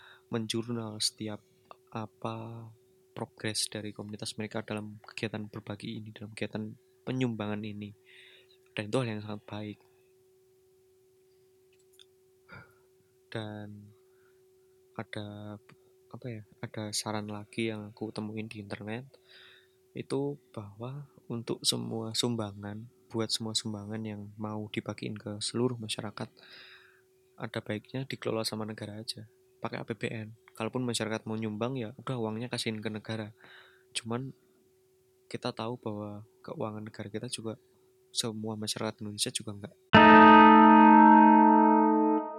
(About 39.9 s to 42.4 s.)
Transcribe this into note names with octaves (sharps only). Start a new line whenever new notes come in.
A3 D#4